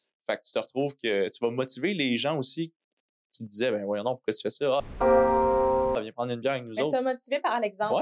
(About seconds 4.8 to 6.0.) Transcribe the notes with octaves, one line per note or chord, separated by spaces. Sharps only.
A#3 C4 G4 A#4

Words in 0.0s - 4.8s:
Fait que tu te retrouves que tu vas motiver les gens aussi qui te disaient, ben voyons non, pourquoi tu fais ça?